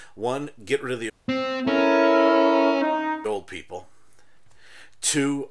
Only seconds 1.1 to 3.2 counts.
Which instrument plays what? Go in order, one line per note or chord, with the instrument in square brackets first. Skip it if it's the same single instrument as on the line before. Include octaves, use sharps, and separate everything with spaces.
[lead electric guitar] C4
[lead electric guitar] C#4 [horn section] E4 A4 A#4
[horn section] D#4